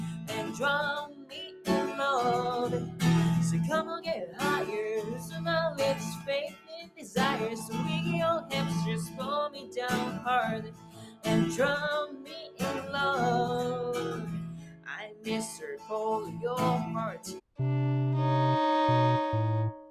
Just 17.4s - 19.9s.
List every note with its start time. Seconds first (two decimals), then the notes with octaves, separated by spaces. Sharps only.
17.59 C3 D4
18.15 D#4 C#5
18.88 B2
19.33 A2